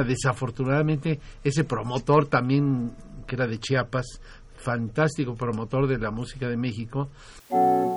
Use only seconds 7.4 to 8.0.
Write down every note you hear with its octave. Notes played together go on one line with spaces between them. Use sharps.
B2 F#3 C#4 A4 F#5